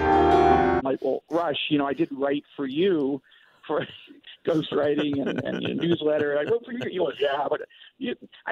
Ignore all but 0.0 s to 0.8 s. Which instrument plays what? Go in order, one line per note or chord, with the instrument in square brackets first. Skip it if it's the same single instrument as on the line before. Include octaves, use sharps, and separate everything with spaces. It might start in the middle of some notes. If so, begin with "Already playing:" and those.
Already playing: [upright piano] E1 D#2 D#3 G4 A4
F4
F#4
C2 C3 F3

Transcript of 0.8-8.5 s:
like, well, Rush, you know, I did write for you for ghostwriting and, and your newsletter. I wrote for you. He goes, yeah, but you, I